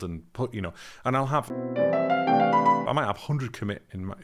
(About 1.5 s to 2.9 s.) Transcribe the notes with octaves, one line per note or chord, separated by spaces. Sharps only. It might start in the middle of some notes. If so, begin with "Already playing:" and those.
Already playing: B2 C4 E4
F2 E3 G3 D5
E5
F5
C3 E3 A3 D4 G5
F5
B5
B5